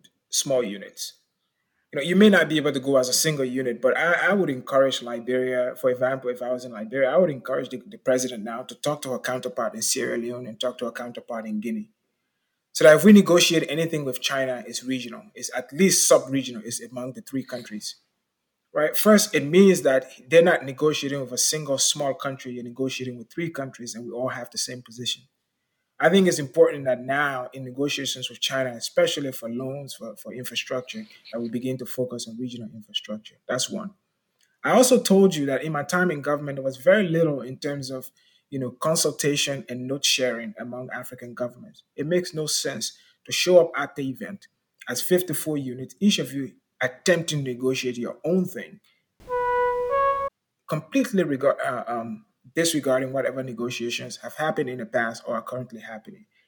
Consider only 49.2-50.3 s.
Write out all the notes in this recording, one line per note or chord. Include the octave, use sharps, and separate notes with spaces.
B4
C#5